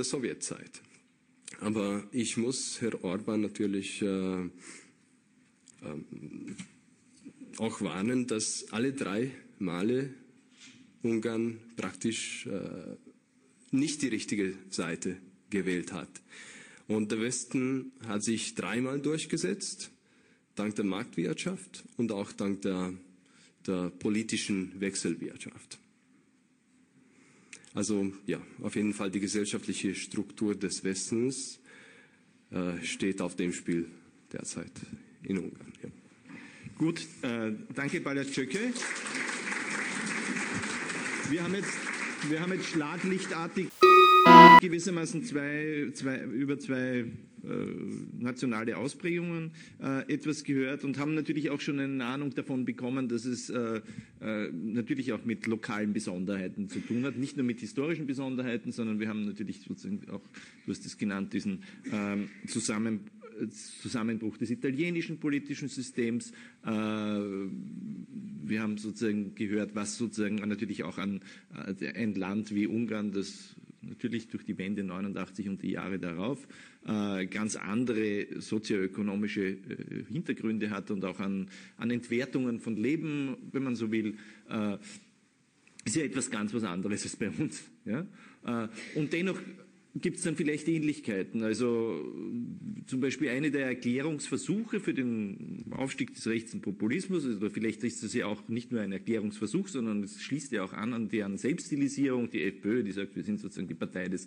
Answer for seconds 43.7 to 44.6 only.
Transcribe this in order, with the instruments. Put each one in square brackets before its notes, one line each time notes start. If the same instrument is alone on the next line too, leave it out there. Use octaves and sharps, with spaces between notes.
[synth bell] F#4 [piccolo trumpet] D#6
[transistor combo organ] F3 B3 E4 [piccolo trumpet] B5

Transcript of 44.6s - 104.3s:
gewissermaßen zwei, zwei, über zwei nationale Ausprägungen äh, etwas gehört und haben natürlich auch schon eine Ahnung davon bekommen, dass es äh, äh, natürlich auch mit lokalen Besonderheiten zu tun hat, nicht nur mit historischen Besonderheiten, sondern wir haben natürlich sozusagen auch, du hast es genannt, diesen ähm, Zusammen Zusammenbruch des italienischen politischen Systems. Äh, wir haben sozusagen gehört, was sozusagen natürlich auch an äh, ein Land wie Ungarn, das natürlich durch die Wende 89 und die Jahre darauf äh, ganz andere sozioökonomische Hintergründe hat und auch an, an Entwertungen von Leben, wenn man so will, ist ja etwas ganz was anderes als bei uns. Ja? Und dennoch gibt es dann vielleicht Ähnlichkeiten. Also zum Beispiel eine der Erklärungsversuche für den Aufstieg des rechten Populismus, also, oder vielleicht ist das ja auch nicht nur ein Erklärungsversuch, sondern es schließt ja auch an an deren Selbststilisierung, die FPÖ, die sagt, wir sind sozusagen die Partei des